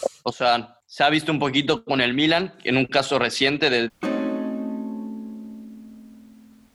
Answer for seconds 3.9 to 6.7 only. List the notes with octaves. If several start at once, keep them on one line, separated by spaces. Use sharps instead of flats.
A3 C4 C#4 D#4 F#4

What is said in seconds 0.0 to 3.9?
O sea, se ha visto un poquito con el Milan, en un caso reciente de,